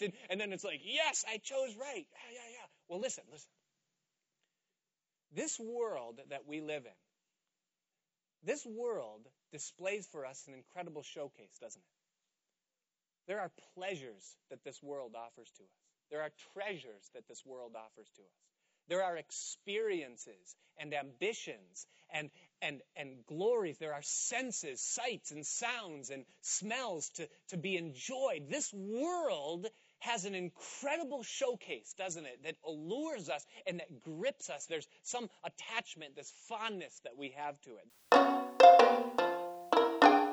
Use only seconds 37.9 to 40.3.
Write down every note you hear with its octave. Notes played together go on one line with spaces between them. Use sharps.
B3 C#4 F#4
C5 F5
A#3 B3 G4
F3
E4 A#4
D4 G#4 G5